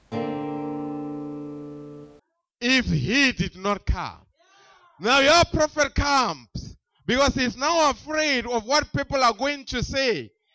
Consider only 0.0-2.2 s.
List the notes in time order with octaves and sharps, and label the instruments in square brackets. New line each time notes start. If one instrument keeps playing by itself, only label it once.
[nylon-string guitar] D3 A#3 C4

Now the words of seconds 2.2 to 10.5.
if he did not come. Now your prophet comes because he's now afraid of what people are going to say.